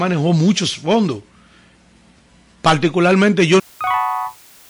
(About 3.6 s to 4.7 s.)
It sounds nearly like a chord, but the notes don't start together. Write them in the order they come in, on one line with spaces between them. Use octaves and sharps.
D#6 F#5 C#6 B5 A5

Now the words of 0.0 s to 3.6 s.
manejó muchos fondos. Particularmente yo